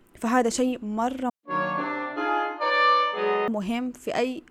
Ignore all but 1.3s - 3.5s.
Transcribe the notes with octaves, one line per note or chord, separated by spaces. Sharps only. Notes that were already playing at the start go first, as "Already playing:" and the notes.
D#3 F#3 A#3 D4 C#5
C3 D4
D4 D#4 F4 G#4
D#4 B4 C#5 D5
F#3 G#3 B3 G#4 A4 D#5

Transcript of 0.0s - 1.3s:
فهذا شيء مرة